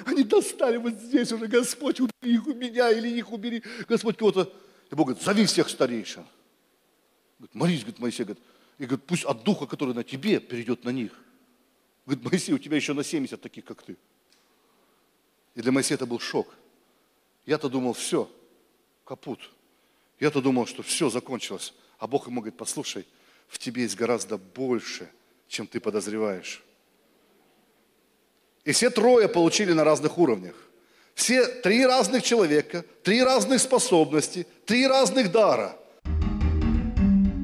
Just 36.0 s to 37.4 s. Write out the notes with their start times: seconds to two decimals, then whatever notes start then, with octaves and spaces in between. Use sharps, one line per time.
36.05 D#2
36.22 G#3
36.41 D#2
36.61 A3
36.74 B3
36.97 G3
37.25 C#4